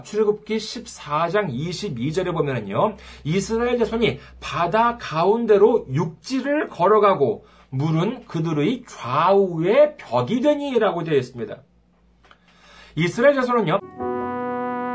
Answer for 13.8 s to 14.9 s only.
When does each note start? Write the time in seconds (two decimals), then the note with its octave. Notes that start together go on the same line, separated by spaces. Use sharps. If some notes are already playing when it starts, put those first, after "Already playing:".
Already playing: F#4
13.99 B3 F#4
14.21 B4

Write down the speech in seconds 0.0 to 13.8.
출애굽기 14장 22절에 보면은요. 이스라엘 자손이 바다 가운데로 육지를 걸어가고 물은 그들의 좌우에 벽이 되니라고 되어 있습니다. 이스라엘 자손은요.